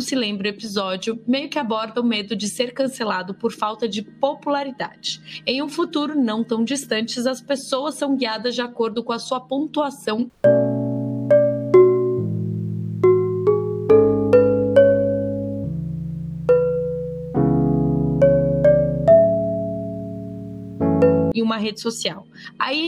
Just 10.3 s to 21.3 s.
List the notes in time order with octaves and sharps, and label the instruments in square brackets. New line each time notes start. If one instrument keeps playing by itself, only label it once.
[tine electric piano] B2 A3 C#4 [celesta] D5
[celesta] D5
F#4
[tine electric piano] A2 E3 G#3
[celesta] F#4
G#4
[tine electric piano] A1 G#2 G#3 C#4 [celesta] A4
[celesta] B4
C#5
[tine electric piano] D2 C#3 E3
[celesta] B4
[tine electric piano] C#2 C#3 E3 B3
[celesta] C#5
D5
[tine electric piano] A2 F#3 A3 C#4 G#4 [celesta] E5
[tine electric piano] F#2 E3 A3 C#4
[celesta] B4